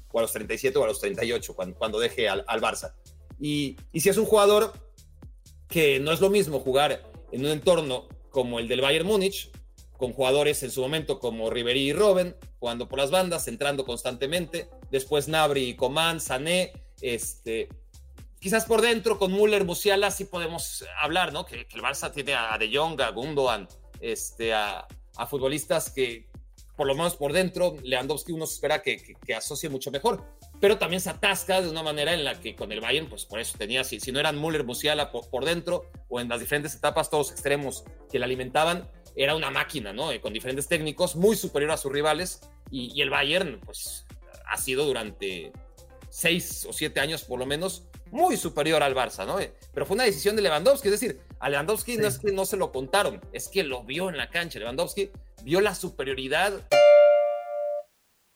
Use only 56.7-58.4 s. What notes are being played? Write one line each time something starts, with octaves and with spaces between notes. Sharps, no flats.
D5 F5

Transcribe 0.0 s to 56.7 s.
o a los 37 o a los 38 cuando, cuando deje al, Barça. Y, y, si es un jugador que no es lo mismo jugar en un entorno como el del Bayern Múnich, con jugadores en su momento como Ribery y Robben, jugando por las bandas, entrando constantemente, después Nabri y Coman, Sané, este, quizás por dentro con Müller, Musiala sí podemos hablar, ¿no? Que, el Barça tiene a De Jong, a Gundogan, este, a, futbolistas que por lo menos por dentro Lewandowski uno se espera que, que, asocie mucho mejor, pero también se atasca de una manera en la que con el Bayern, pues por eso tenía, si, si no eran Müller, Musiala por, por dentro o en las diferentes etapas todos extremos que le alimentaban, era una máquina, ¿no? Con diferentes técnicos, muy superior a sus rivales y, y el Bayern, pues ha sido durante seis o siete años por lo menos muy superior al Barça, ¿no? Pero fue una decisión de Lewandowski, es decir, a Lewandowski no es que no se lo contaron, es que lo vio en la cancha. Lewandowski vio la superioridad